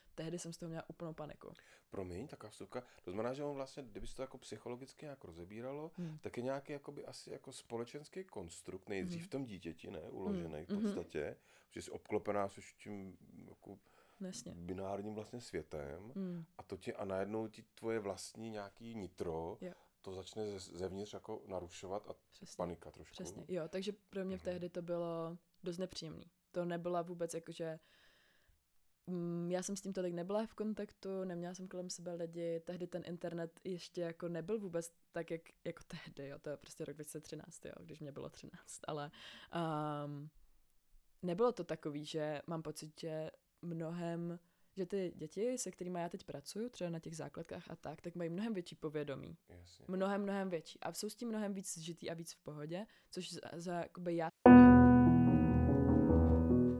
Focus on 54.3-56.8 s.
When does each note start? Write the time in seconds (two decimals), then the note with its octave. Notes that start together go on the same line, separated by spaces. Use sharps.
54.46 E1 B3
54.66 E1
54.86 E1
55.06 E3
55.27 D#2
55.47 E1
55.68 C#3
55.88 D#2
56.09 E2
56.29 E2
56.50 B2